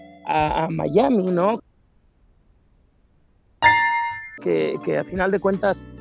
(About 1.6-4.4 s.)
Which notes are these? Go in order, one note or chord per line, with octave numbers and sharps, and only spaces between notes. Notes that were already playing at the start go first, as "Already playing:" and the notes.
A#5 A6 C7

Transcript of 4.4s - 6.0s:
Que, que, a final de cuentas